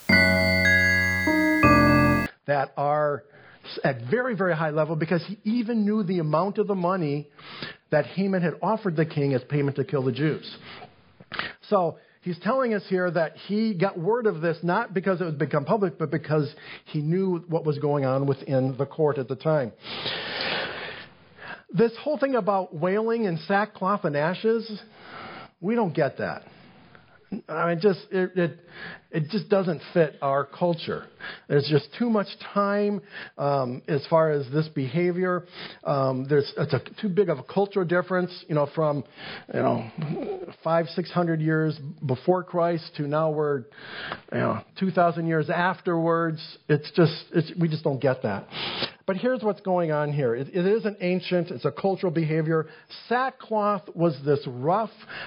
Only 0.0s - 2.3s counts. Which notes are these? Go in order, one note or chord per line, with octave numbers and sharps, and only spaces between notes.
F#2 F#6 B6 C7
G#6
D#4
F1 D4 D6 D#7